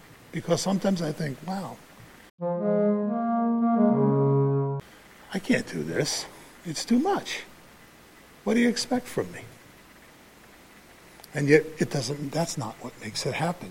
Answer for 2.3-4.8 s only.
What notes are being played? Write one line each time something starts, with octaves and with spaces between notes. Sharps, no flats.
F3
G#3
A#3
A#3
G#3
C#3